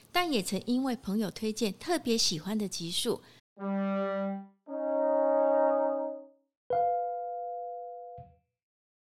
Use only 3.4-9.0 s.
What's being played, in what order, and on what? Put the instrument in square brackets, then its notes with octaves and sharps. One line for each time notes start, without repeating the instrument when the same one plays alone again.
[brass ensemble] G3
[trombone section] C#4 D#4
[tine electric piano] B4 F5